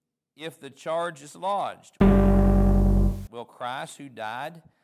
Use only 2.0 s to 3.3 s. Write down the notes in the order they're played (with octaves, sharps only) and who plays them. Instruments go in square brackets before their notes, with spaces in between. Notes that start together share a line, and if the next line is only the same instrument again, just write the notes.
[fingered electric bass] F#1 G3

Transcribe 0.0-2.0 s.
if the charge is lodged?